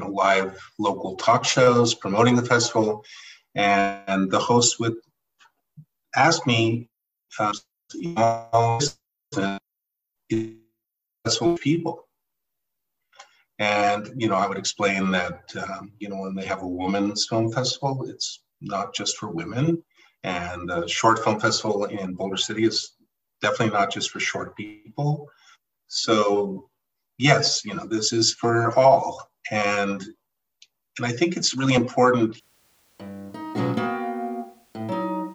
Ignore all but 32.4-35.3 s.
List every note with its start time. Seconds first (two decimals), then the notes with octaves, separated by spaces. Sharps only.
33.00 G2
33.34 D#4
33.55 B2 F3 F#3 G#3 C#4 F#4
33.77 A#3 B3 F#4 F5 G5
34.75 A2
34.89 F#3 D#4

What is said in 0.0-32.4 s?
know, live local talk shows promoting the festival, and the host would ask me, uh, you know, festival people, and you know, I would explain that um, you know when they have a women's film festival, it's not just for women, and the short film festival in Boulder City is definitely not just for short people. So yes, you know, this is for all. And and I think it's really important,